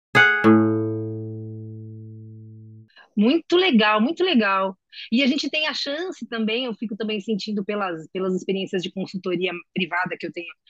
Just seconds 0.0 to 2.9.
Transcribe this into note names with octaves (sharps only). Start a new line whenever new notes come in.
G#4 F5 F#5
A2